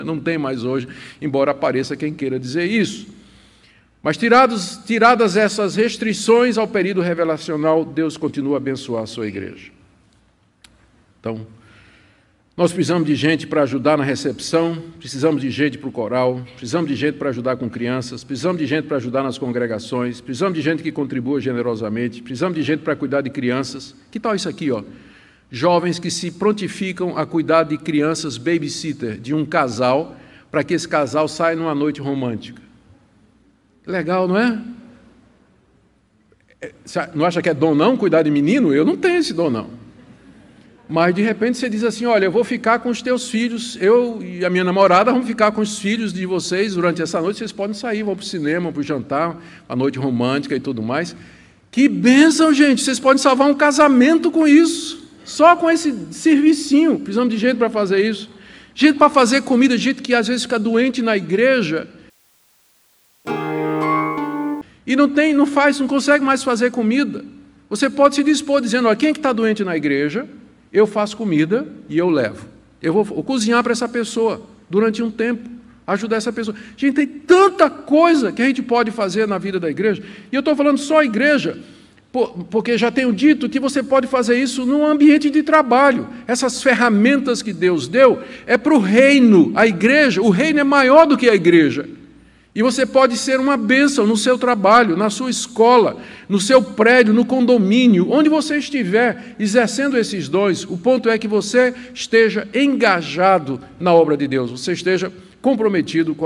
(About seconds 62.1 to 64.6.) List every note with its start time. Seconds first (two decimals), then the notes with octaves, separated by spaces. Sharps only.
63.27 D#3 A#3 G4 G#4
63.81 C#4 C6 C#6
64.17 D4